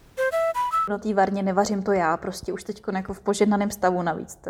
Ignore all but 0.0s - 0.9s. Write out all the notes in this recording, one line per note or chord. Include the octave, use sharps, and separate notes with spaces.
C5
E5
B5
E6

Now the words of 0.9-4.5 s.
na té varně, nevařím to já, prostě už teď jako v požehnaném stavu navíc, to